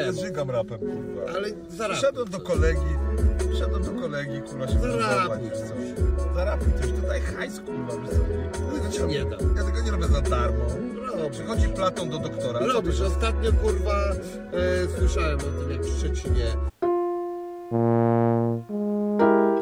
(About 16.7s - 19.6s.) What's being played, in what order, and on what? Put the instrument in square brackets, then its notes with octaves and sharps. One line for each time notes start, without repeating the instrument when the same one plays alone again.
[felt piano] F4
[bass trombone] A#2
G#3
[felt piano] E4 G4 A#4